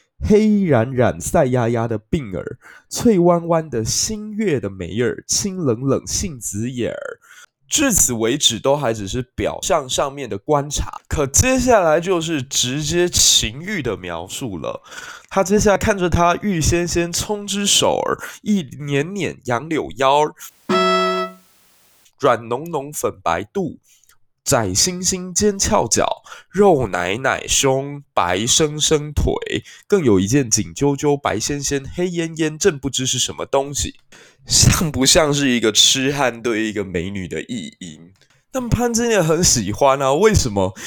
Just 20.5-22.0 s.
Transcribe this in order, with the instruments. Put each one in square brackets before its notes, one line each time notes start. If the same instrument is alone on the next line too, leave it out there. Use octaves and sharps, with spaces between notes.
[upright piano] F#3 [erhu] E5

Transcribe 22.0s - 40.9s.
软浓浓粉白肚，窄星星尖翘脚，肉奶奶胸，白生生腿，更有一件紧啾啾、白纤纤、黑烟烟，正不知是什么东西，像不像是一个痴汉对一个美女的意淫？但潘金莲很喜欢啊，为什么？